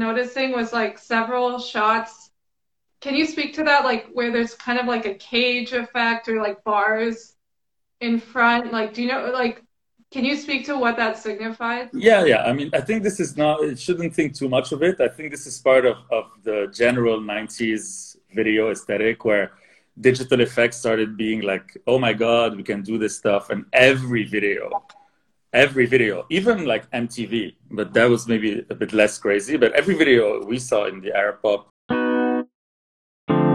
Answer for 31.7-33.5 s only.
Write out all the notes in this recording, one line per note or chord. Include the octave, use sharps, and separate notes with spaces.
B3 D#4 F#4 B4
D3 F3 A3 C4